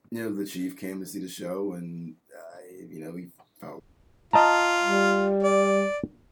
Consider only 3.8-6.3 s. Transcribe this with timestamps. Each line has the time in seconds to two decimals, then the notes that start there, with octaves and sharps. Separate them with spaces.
4.33 F4 D#5 A5 A#5
4.83 G3
5.43 D5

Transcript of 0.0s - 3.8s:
You know, the chief came to see the show, and uh, you know he felt